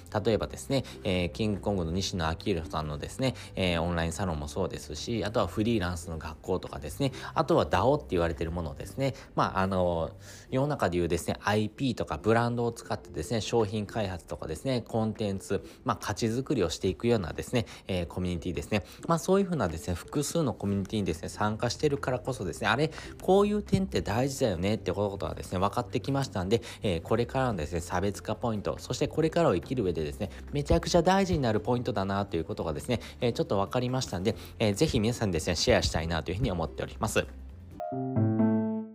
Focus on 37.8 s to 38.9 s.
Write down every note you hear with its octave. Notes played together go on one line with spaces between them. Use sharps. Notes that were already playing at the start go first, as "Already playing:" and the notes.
Already playing: D#5 F5
C3
A2
A3